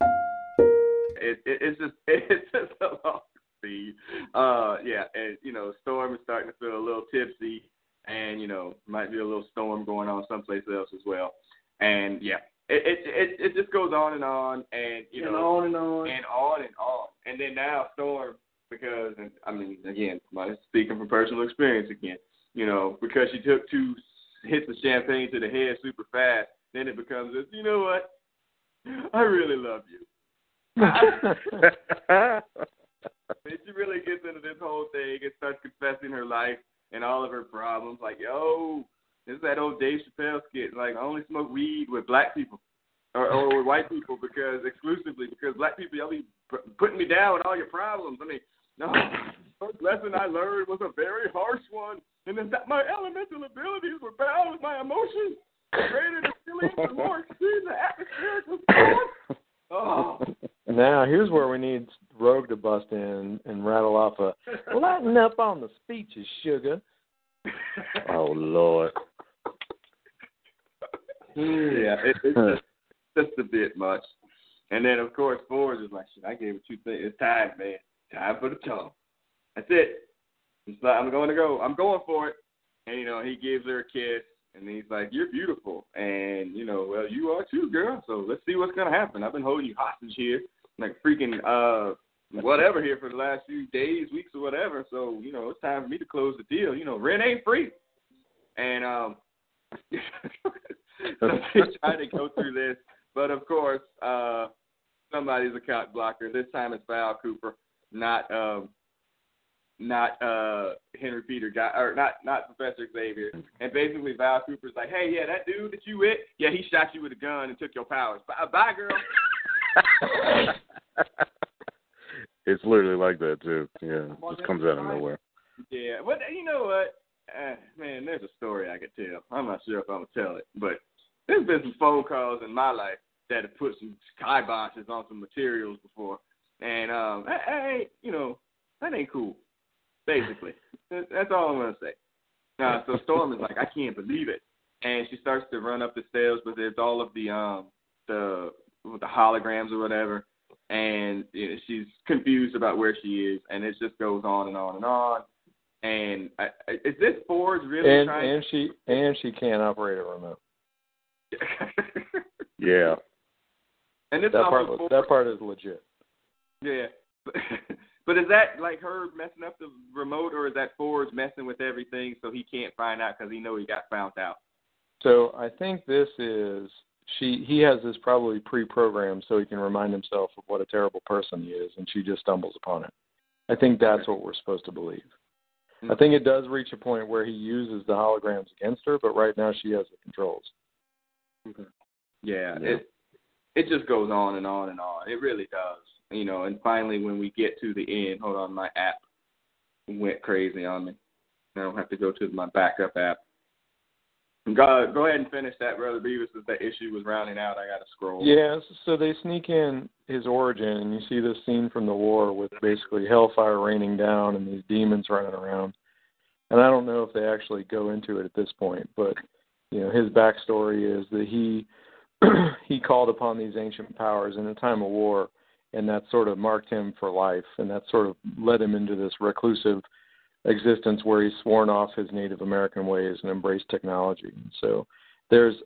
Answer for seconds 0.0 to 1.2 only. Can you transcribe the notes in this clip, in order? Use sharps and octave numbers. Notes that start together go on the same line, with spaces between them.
F5
A#4